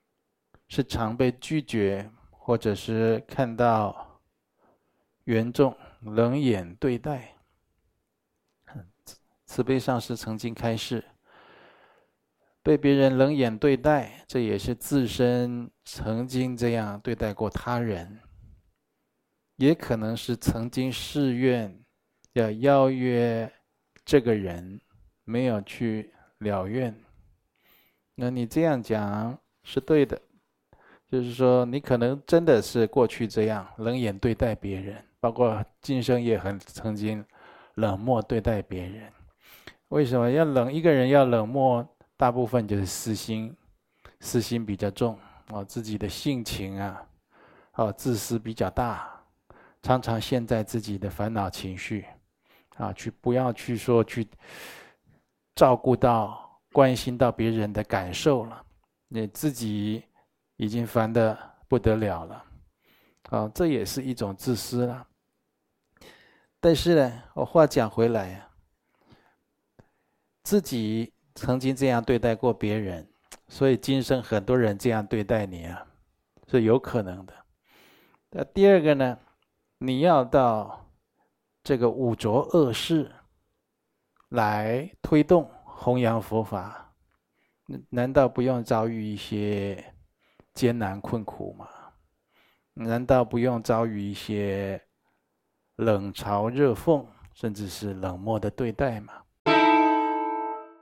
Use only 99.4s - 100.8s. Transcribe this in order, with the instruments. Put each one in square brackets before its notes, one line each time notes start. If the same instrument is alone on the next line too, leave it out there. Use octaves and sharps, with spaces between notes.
[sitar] D#4 E4 A4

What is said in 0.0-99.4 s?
是常被拒绝，或者是看到缘众冷眼对待。慈悲上师曾经开示，被别人冷眼对待，这也是自身曾经这样对待过他人，也可能是曾经誓愿要邀约这个人，没有去了愿。那你这样讲是对的，就是说你可能真的是过去这样冷眼对待别人，包括今生也很曾经冷漠对待别人。为什么要冷？一个人要冷漠，大部分就是私心，私心比较重啊，自己的性情啊，啊，自私比较大，常常陷在自己的烦恼情绪，啊，去不要去说去照顾到、关心到别人的感受了，你自己已经烦得不得了了，啊，这也是一种自私了。但是呢，我话讲回来呀。自己曾经这样对待过别人，所以今生很多人这样对待你啊，是有可能的。那第二个呢，你要到这个五浊恶世来推动弘扬佛法，难道不用遭遇一些艰难困苦吗？难道不用遭遇一些冷嘲热讽，甚至是冷漠的对待吗？